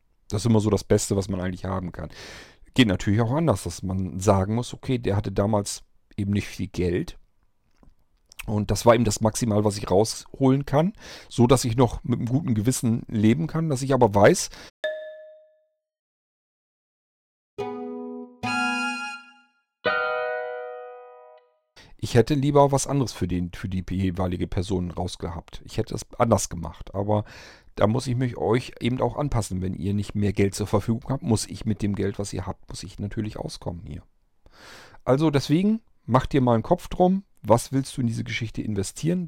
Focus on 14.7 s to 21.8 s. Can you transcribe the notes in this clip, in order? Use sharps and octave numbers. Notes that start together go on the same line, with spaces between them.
D#5
B3 G#4
B3 G#5 F6
B4 D#5 F#5 G5 F6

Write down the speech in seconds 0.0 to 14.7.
Das ist immer so das Beste, was man eigentlich haben kann. Geht natürlich auch anders, dass man sagen muss, okay, der hatte damals eben nicht viel Geld, und das war eben das Maximal, was ich rausholen kann, so dass ich noch mit einem guten Gewissen leben kann, dass ich aber weiß,